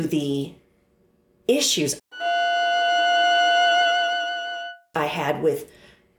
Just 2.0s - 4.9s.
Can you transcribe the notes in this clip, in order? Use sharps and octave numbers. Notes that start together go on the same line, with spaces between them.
F5 F#6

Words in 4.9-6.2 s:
I had with